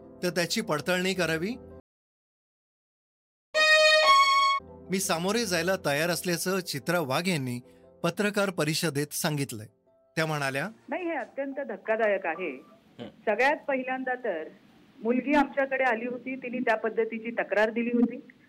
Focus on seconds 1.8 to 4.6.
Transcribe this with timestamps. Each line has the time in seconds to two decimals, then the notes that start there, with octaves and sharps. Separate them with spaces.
3.56 D#5
4.05 C#6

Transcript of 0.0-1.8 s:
तर त्याची पडताळणी करावी.